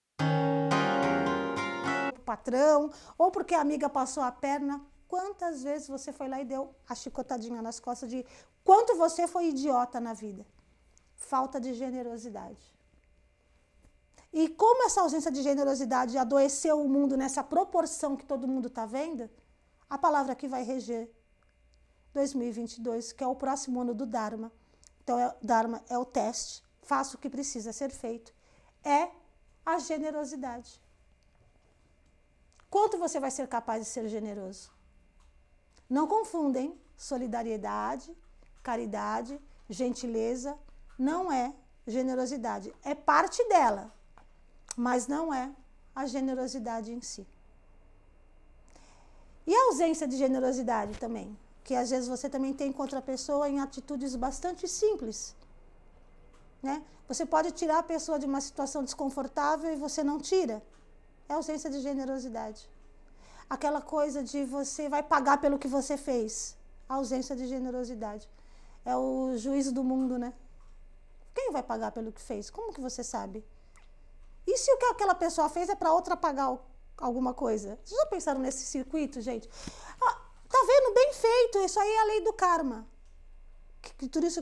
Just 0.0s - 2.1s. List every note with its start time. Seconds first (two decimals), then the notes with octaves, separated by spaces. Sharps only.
0.19 D#3 C#4
0.71 G3 A#3 C#4 F4 F#4 D#5
1.02 E2 A#4
1.26 F4
1.56 F4 A#4 F5
1.84 C#4 F#4 E5